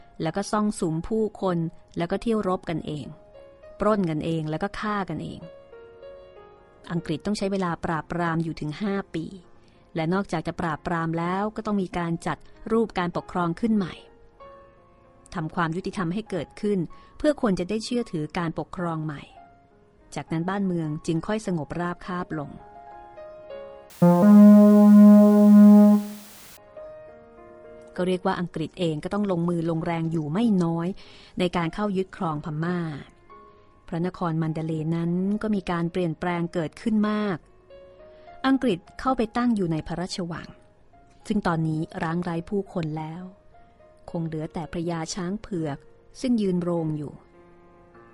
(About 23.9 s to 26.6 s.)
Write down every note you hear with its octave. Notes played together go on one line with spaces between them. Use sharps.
F3
G#3